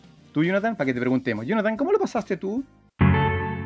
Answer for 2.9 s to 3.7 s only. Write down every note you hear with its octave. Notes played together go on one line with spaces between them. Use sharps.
F#2 C#3 F#3 A3
A4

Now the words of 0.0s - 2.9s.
Tú, Jonathan, para que te preguntemos. Jonathan, ¿cómo lo pasaste tú?